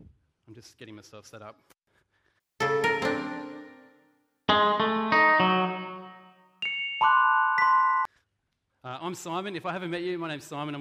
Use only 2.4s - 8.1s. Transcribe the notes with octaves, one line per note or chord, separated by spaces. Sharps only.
C#3 A4
A#4
C4 D4
G#3
A3
D#4
F#3
C#7 F7
A5 B5 C6 D6 F#6
C6 B6